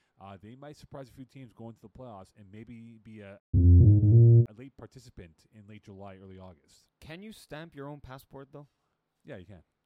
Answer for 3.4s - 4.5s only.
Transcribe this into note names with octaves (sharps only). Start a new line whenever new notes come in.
E2
F2
A#2
G#2
G#2
A#2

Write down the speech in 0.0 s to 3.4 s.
uh, they might surprise a few teams going to the playoffs and maybe be a,